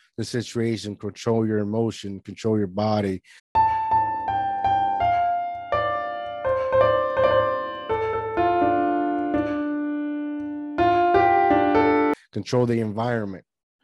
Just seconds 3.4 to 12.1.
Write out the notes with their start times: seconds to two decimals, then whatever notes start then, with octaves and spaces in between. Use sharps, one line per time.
3.55 A5
3.91 A5
4.28 G5
4.64 G5
5.00 F5
5.72 D5
6.45 C5
6.72 C5
6.81 D5
7.17 C5
7.24 D5
7.31 C5
7.89 A4
8.13 A4
8.37 F4
8.62 D4
9.34 D4
10.78 F4
11.14 G4
11.50 D4
11.75 A4